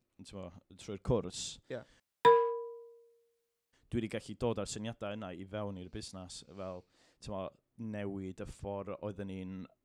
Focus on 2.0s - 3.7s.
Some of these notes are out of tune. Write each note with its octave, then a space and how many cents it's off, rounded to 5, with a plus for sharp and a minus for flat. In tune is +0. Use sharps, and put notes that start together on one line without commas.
A#4 +0 B5 +0